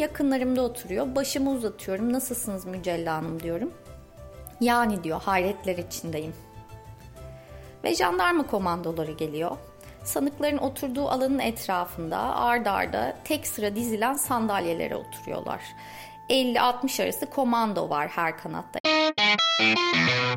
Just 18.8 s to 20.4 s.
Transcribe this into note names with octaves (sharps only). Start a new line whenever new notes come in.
D#4
G#3
E5
A2
F4
E2
B2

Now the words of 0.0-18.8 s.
yakınlarımda oturuyor. Başımı uzatıyorum. Nasılsınız Mücella Hanım diyorum. Yani diyor hayretler içindeyim. Ve jandarma komandoları geliyor. Sanıkların oturduğu alanın etrafında ard arda tek sıra dizilen sandalyelere oturuyorlar. 50-60 arası komando var her kanatta.